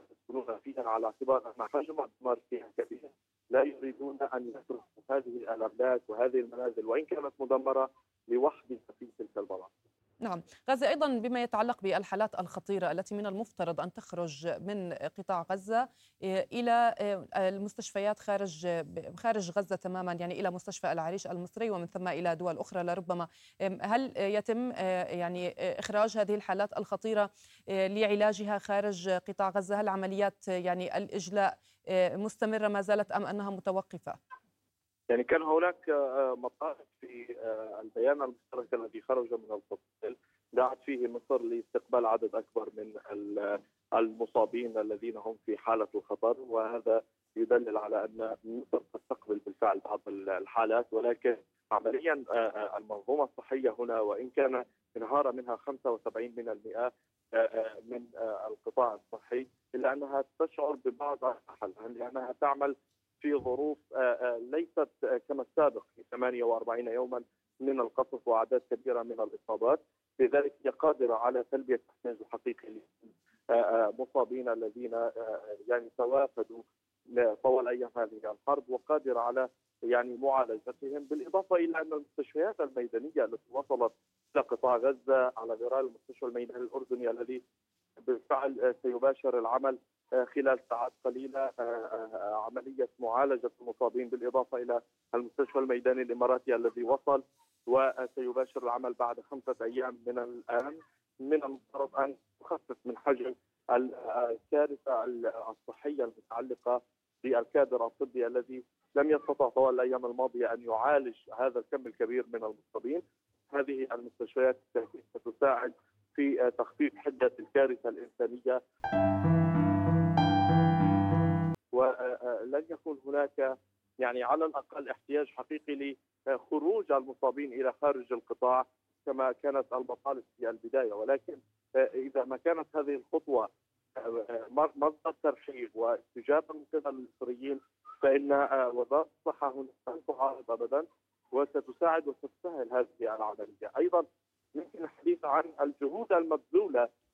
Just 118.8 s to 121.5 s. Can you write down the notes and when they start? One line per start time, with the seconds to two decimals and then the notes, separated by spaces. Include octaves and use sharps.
118.84 G5
118.92 G2 E5
119.24 E3
119.55 G2
119.86 E3
120.17 G2 G5
120.49 E3
120.80 G2
121.11 E3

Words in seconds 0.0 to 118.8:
يسكنون فيها على اعتبار أن حجم الدمار فيها كبير. لا يريدون أن يتركوا هذه الاملاك وهذه المنازل وإن كانت مدمرة لوحدها في تلك المناطق. نعم. غزة أيضا بما يتعلق بالحالات الخطيرة التي من المفترض أن تخرج من قطاع غزة إلى المستشفيات خارج خارج غزة تماما يعني إلى مستشفى العريش المصري ومن ثم إلى دول أخرى لربما. هل يتم يعني إخراج هذه الحالات الخطيرة لعلاجها خارج قطاع غزة؟ هل عمليات يعني الإجلاء مستمرة ما زالت أم أنها متوقفة؟ يعني كان هناك آه، مطالب في آه، البيان المشترك الذي خرج من الفصل دعت فيه مصر لاستقبال عدد أكبر من المصابين الذين هم في حالة الخطر وهذا يدلل على أن مصر تستقبل بالفعل بعض الحالات ولكن عمليا آه، المنظومة الصحية هنا وإن كان انهار منها 75 من من القطاع الصحي إلا أنها تشعر ببعض الحل لأنها تعمل في ظروف آه، آه، ليست كما السابق في 48 يوما من القصف وأعداد كبيرة من الإصابات. لذلك هي قادرة على تلبية الاحتياج الحقيقي للمصابين آه، الذين يعني توافدوا طوال أيام هذه الحرب وقادرة على يعني معالجتهم بالإضافة إلى أن المستشفيات الميدانية التي وصلت إلى قطاع غزة على غرار المستشفى الميداني الأردني الذي بالفعل سيباشر العمل آه، خلال ساعات قليلة آه، آه، عملية معالجة المصابين بالإضافة إلى المستشفى الميداني الإماراتي الذي وصل وسيباشر العمل بعد خمسة أيام من الآن من المفترض أن تخفف من حجم الكارثة الصحية المتعلقة بالكادر الطبي الذي لم يستطع طوال الأيام الماضية أن يعالج هذا الكم الكبير من المصابين. هذه المستشفيات ستساعد في تخفيف حدة الكارثة الإنسانية